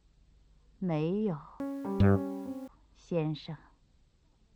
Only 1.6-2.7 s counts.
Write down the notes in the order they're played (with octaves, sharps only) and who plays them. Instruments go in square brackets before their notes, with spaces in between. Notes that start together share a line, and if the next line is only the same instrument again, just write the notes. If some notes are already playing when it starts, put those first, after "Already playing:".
Already playing: [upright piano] C#4
G3
[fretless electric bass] G2
[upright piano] C#4
C4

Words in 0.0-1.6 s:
：“没有，